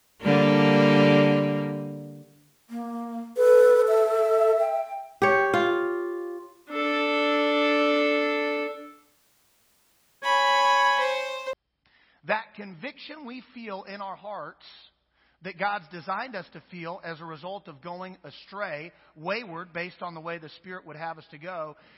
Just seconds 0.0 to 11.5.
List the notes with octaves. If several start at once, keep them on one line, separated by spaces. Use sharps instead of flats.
D3 G3 A#3
A#3
A4 B4
E5
G5
G4 C#5
F4
D4 A4
C#5 G#5 B5
C5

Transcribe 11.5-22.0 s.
that conviction we feel in our hearts that God's designed us to feel as a result of going astray, wayward, based on the way the Spirit would have us to go,